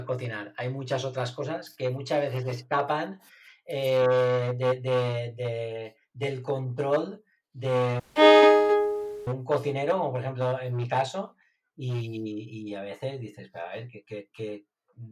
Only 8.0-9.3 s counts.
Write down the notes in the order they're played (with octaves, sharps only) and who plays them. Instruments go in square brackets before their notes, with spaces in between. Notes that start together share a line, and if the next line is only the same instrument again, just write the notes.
[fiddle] D#4 [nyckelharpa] G#4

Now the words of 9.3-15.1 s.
un cocinero, como por ejemplo en mi caso, y, a veces dices, a ver, que,